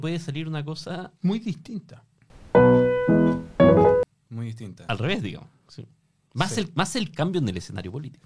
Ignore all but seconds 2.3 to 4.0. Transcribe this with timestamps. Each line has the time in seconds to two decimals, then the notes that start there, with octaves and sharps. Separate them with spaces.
2.55 B1 B2 F#3 B4
3.08 E2 E3 G#3
3.60 G#1 F#2 E3 C#5
3.68 B4
3.77 G#4
3.85 B4